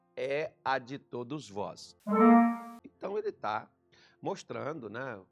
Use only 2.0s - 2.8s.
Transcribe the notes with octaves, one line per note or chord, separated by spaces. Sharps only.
G#3
A4
A#3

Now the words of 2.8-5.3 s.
Então ele está mostrando, né?